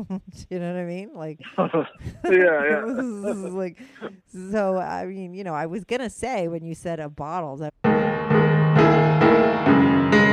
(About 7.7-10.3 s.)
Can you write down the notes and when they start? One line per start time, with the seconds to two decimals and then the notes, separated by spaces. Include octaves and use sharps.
7.84 D#2 D#3 G#3
8.30 D#2 D#3 G#3
8.76 D#2 D#3 A#3 E4 G#4
9.21 D#2 D#3 A#3 E4 G#4
9.66 F#2 C#3 G#3
10.12 C#3 G#3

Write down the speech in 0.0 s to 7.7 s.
you know what I mean? Like yeah, yeah. like so i mean you know i was gonna say when you said of bottles i